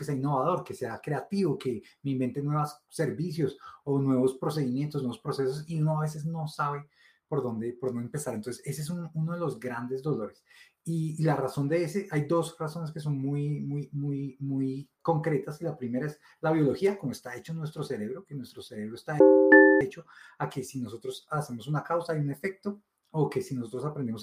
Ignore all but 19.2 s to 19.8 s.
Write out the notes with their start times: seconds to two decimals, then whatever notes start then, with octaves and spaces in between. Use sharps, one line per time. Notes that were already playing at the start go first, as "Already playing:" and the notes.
Already playing: D#4 G4 C5
19.52 D#4 G4 C5 A6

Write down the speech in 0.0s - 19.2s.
sea innovador, que sea creativo, que me invente nuevos servicios o nuevos procedimientos, nuevos procesos, y uno a veces no sabe por dónde, por dónde empezar. Entonces, ese es uno de los grandes dolores. Y, la razón de ese, hay dos razones que son muy, muy, muy, muy concretas. Y la primera es la biología, como está hecho nuestro cerebro, que nuestro cerebro está